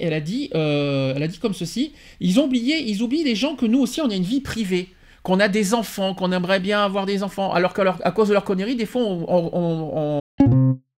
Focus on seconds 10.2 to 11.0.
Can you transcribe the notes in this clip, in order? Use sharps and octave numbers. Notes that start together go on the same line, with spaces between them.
C#4
A#2
C3